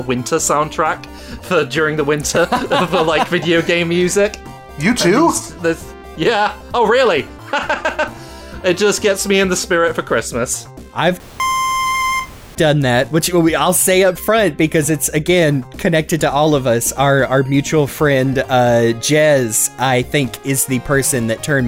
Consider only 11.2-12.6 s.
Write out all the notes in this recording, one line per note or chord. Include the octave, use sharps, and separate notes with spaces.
C6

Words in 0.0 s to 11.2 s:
winter soundtrack for during the winter for like video game music. You too? There's, yeah. Oh, really? it just gets me in the spirit for Christmas. I've